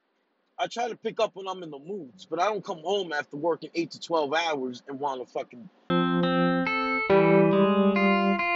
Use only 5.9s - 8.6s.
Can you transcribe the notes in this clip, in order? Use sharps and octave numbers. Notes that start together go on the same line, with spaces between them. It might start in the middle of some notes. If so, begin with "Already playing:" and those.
Already playing: F3 C4
C4
A4
E3 G3
G#3
F4
F4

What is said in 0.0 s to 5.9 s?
I try to pick up when I'm in the moods, but I don't come home after working eight to 12 hours and want to fucking